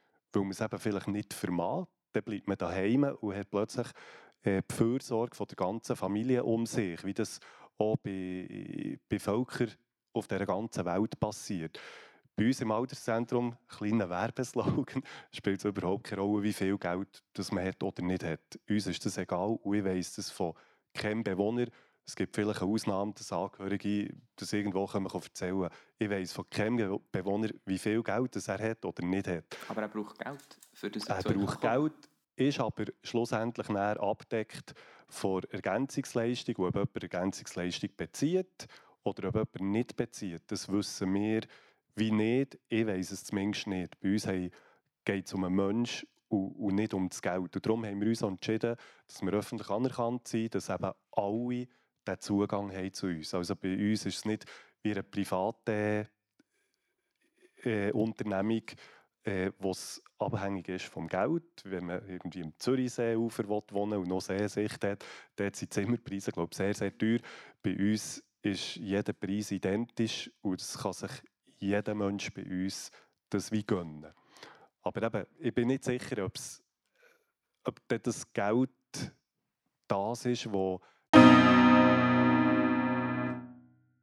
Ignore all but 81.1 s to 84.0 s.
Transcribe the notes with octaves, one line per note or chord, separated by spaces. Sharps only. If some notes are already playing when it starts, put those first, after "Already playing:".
F#2 B2 C4 D#4